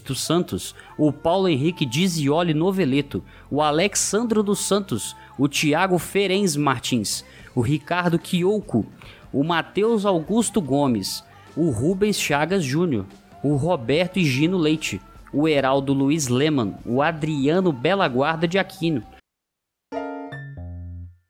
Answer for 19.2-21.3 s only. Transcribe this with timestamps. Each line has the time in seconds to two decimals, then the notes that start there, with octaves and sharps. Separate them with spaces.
19.92 C#4 A4 A#4 D#5 F5 A5
20.32 C#3 A6
20.57 F2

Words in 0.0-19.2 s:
dos Santos, o Paulo Henrique Dizioli Noveleto, o Alexandro dos Santos, o Tiago Ferenz Martins, o Ricardo Quioco, o Matheus Augusto Gomes, o Rubens Chagas Júnior, o Roberto Higino Leite, o Heraldo Luiz Leman, o Adriano Bela Guarda de Aquino,